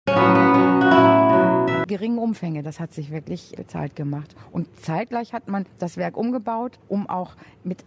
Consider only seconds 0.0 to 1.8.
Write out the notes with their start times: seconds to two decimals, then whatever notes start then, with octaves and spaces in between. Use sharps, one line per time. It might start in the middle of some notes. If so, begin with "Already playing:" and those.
0.07 C#4
0.16 A2 F#3 B3
0.35 B3
0.54 B2 F#3 C#4
0.81 F#4
0.91 A2 F#3 E4
1.29 B2 F#3
1.68 E3 E5